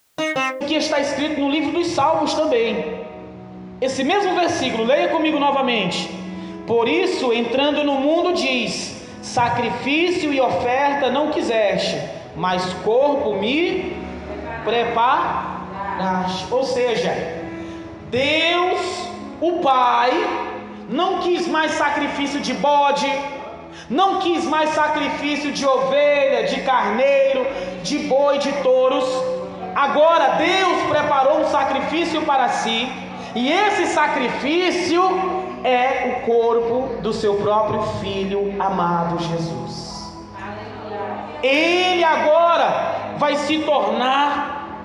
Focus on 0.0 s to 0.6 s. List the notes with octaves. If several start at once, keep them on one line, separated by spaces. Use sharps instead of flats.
D#4
C4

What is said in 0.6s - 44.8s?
aqui está escrito no livro dos Salmos também. Esse mesmo versículo, leia comigo novamente. Por isso, entrando no mundo, diz: Sacrifício e oferta não quiseste, mas corpo me preparaste. Ou seja, Deus, o Pai, não quis mais sacrifício de bode, não quis mais sacrifício de ovelha, de carneiro, de boi, de touros. Agora Deus preparou um sacrifício para si, e esse sacrifício é o corpo do seu próprio filho amado Jesus. Ele agora vai se tornar